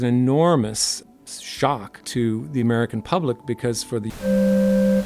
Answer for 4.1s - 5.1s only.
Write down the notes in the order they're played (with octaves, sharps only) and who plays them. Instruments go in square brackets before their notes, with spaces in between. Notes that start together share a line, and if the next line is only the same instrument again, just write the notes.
[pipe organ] G3 C5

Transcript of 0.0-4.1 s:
an enormous shock to the American public because for the